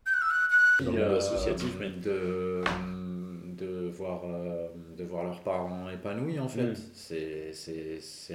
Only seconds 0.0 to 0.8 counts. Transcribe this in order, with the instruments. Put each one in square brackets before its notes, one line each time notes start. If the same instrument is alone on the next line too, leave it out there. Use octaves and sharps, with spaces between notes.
[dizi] G6
F#6
E6
F#6
F#6